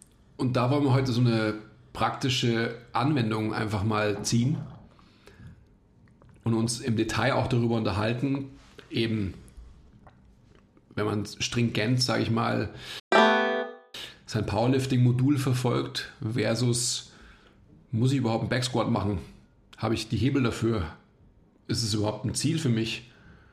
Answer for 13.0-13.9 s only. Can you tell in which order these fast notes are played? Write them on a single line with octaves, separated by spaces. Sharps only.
G4 A3 B3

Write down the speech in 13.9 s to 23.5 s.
sein Powerlifting-Modul verfolgt versus muss ich überhaupt einen Backsquat machen? Habe ich die Hebel dafür? Ist es überhaupt ein Ziel für mich,